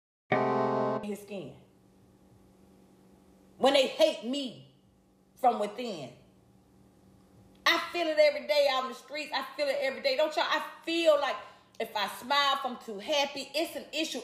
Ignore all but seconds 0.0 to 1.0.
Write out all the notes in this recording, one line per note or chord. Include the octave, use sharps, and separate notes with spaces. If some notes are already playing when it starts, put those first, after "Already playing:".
C3 G#3 A3 G4 D#5 F#5